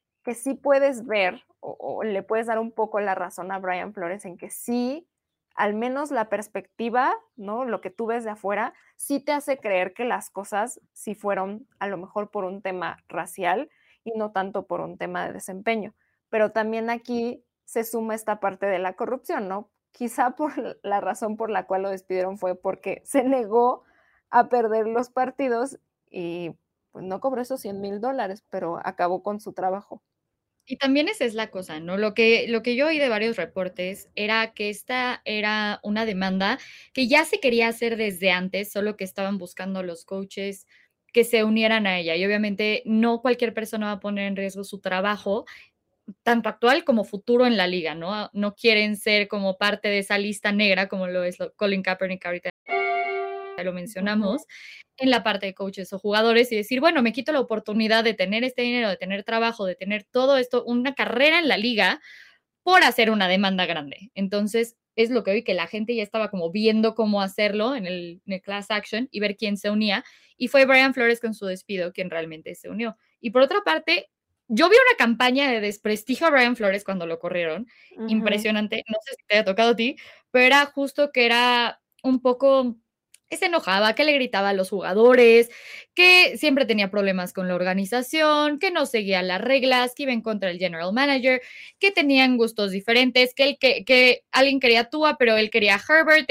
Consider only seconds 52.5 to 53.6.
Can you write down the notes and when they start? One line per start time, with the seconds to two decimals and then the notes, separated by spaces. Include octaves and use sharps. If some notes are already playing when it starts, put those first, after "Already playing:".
52.69 G4 F5 C#7
53.09 G4